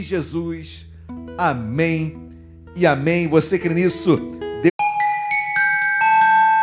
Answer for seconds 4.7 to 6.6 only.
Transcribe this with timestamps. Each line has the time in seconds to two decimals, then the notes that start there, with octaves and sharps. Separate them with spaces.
4.79 G#5
5.00 B6
5.31 C#7
5.56 G6
5.82 G6
6.01 A5
6.21 G6